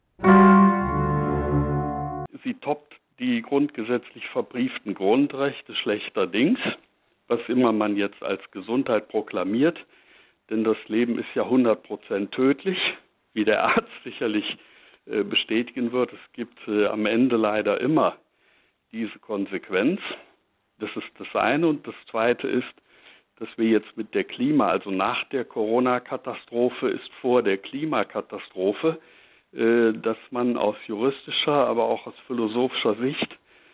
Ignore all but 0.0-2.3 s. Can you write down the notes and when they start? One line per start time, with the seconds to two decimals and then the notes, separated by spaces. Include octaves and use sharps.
0.24 G3 F4 F#4
0.82 D2 D3